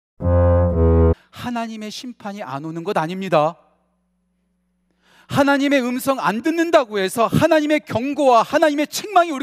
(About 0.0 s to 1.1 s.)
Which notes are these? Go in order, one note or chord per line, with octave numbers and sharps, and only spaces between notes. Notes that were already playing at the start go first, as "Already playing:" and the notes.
F2
E2